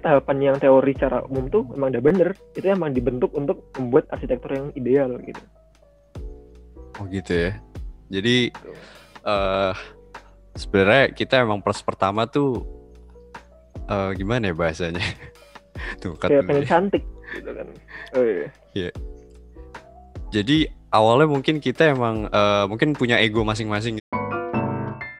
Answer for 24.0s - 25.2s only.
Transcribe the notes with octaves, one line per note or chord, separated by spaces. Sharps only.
G#1 B3 B5 C#6 C#7
B3 F4 D6 F6 D#7
G#1 C3 A3 E4 E7
A6 C7